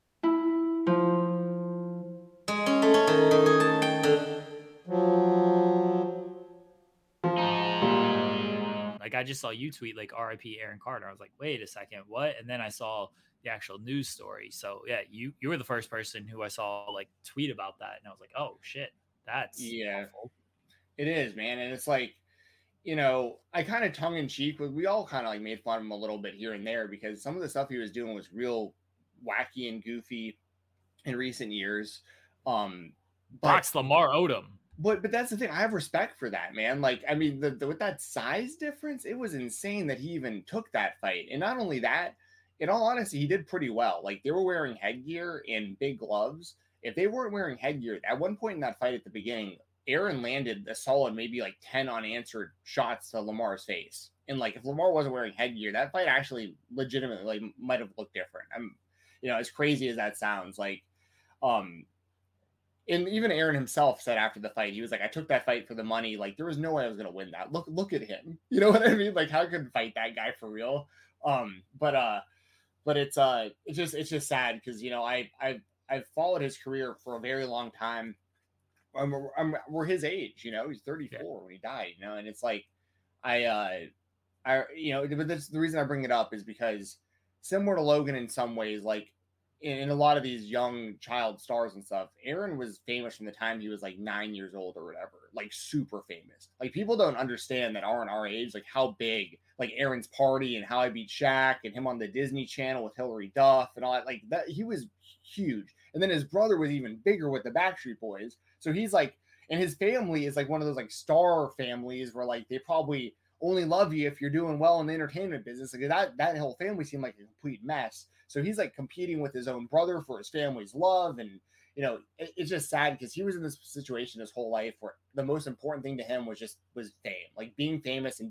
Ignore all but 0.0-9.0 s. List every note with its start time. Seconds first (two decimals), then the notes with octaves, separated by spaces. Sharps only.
0.23 E4
0.87 F3
2.48 G#3
2.66 C#4
2.82 A3
2.94 C#4
3.07 D#3
3.31 D#3
3.46 G#4
3.60 A5
3.82 G5
4.03 D3
4.87 F3 F#3
7.24 F3
7.38 G#3 D#4
7.82 A#2 G3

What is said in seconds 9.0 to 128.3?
Like I just saw you tweet like RIP Aaron Carter. I was like, wait a second, what? And then I saw the actual news story. So yeah, you you were the first person who I saw like tweet about that, and I was like, oh shit, that's Yeah. awful. It is, man. And it's like, you know, I kind of tongue in cheek, but we all kind of like made fun of him a little bit here and there because some of the stuff he was doing was real wacky and goofy in recent years. Um, Box Lamar Odom. but but that's the thing. I have respect for that, man. Like, I mean, the, the with that size difference, it was insane that he even took that fight. And not only that, in all honesty, he did pretty well. Like they were wearing headgear and big gloves. If they weren't wearing headgear, at one point in that fight at the beginning, Aaron landed a solid maybe like 10 unanswered shots to Lamar's face. And like if Lamar wasn't wearing headgear, that fight actually legitimately like might have looked different. I'm you know, as crazy as that sounds, like um and even Aaron himself said after the fight, he was like, I took that fight for the money. Like there was no way I was gonna win that. Look, look at him. You know what I mean? Like how could fight that guy for real? Um, but uh but it's uh it's just it's just sad because you know I I've I've followed his career for a very long time. I'm, I'm we're his age, you know. He's 34 when he died, you know, and it's like I uh I you know, but that's the reason I bring it up is because similar to Logan in some ways, like in, in a lot of these young child stars and stuff, Aaron was famous from the time he was like nine years old or whatever, like super famous. Like people don't understand that aren't our age, like how big like Aaron's party and how I beat Shaq and him on the Disney Channel with Hilary Duff and all that. Like that, he was huge. And then his brother was even bigger with the Backstreet Boys. So he's like, and his family is like one of those like star families where like they probably only love you if you're doing well in the entertainment business. Like that, that whole family seemed like a complete mess. So he's like competing with his own brother for his family's love. And, you know, it- it's just sad because he was in this situation his whole life where the most important thing to him was just was fame, like being famous and